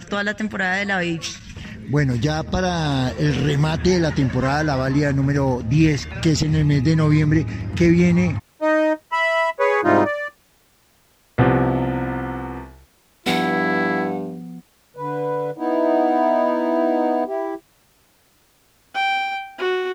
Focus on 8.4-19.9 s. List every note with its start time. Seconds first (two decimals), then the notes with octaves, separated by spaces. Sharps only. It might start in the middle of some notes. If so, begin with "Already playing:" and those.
8.62 D#4 D#5
9.12 E5 B5
9.60 G#4 B4 C#5
9.84 G#2 C3 E3 G3 D#4 F4
10.05 D5
11.38 C2 C3 F3 B3
13.26 G2 F3 B3 E4 F#5
14.97 D3 B4
15.57 B3 D#4 E4
17.27 E4 G4
18.95 G5
19.58 F#4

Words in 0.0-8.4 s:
toda la temporada de la Baby. Bueno, ya para el remate de la temporada, la válida número 10, que es en el mes de noviembre, ¿qué viene?